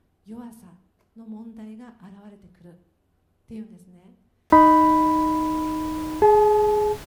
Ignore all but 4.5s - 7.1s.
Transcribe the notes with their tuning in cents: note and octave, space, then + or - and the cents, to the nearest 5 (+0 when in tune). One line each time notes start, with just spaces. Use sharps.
D#4 +0 B5 +0
G#4 +10 A5 -40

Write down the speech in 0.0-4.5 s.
弱さの問題が現れてくる。っていうんですね。